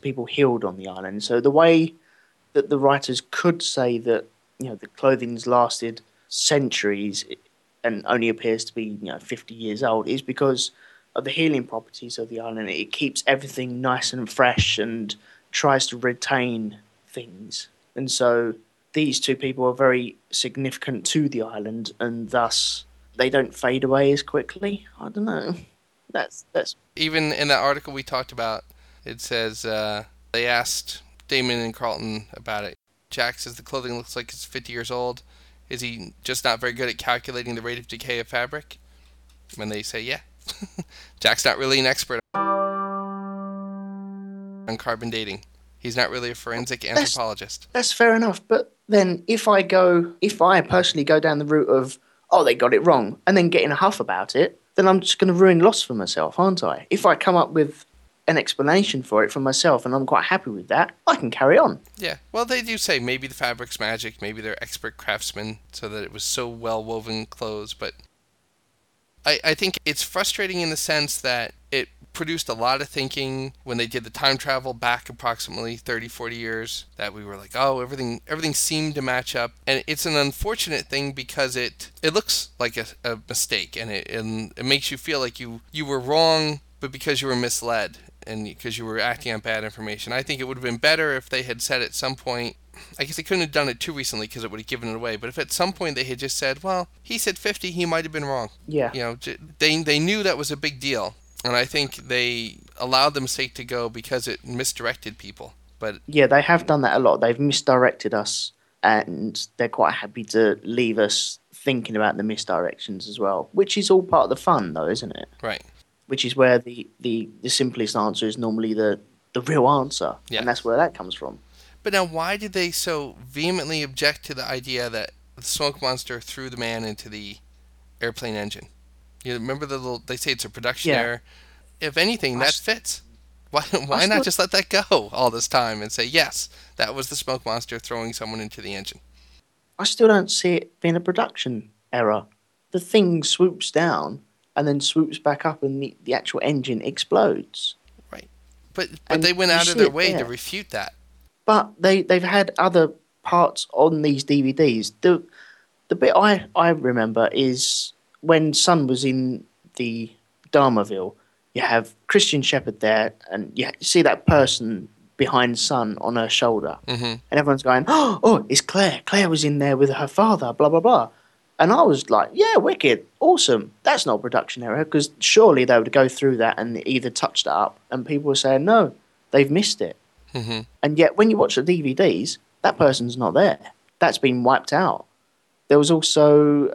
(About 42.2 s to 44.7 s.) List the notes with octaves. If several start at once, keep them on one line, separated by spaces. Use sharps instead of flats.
G3 D5